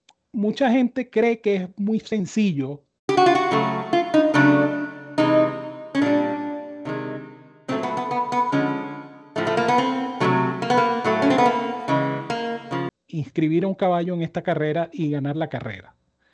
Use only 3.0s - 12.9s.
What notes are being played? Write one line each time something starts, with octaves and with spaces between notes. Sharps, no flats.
G4
F#4
F4
F#4
C#3 F#3 A3
F4
D#4
C#3 F#3 A3 D4
C3 E3 G#3 D#4
C#4
A#2 G3 D4
C3 D#3 G#3
A#2 F#3 A3 C4
B3
B3
B3
B3
D3 F3 G#3 C#4
A2 F3 A3
A3
A#3
B3
C4
C3 D#3 F#3 A3
A#3
B3
A#3
A2 F#3 A3
C#4
C4
B3
A#3
C#3 E3 G#3
A#3
C#3 F3